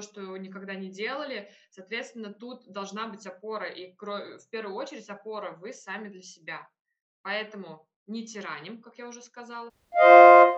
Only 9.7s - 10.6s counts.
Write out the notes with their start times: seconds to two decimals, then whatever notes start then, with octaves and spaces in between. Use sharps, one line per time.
9.95 F5
9.98 D#5
10.01 C5
10.04 F4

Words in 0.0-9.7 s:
что никогда не делали. Соответственно, тут должна быть опора, и в первую очередь опора вы сами для себя. Поэтому не тираним, как я уже сказала